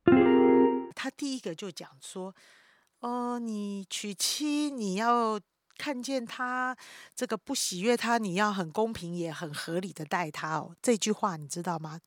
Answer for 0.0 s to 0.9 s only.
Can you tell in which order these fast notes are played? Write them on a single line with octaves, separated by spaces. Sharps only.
F4 C4 G#4 G4 A#4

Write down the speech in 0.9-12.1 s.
他第一个就讲说，哦，你娶妻你要。看见他这个不喜悦他，你要很公平也很合理的待他哦。这句话你知道吗？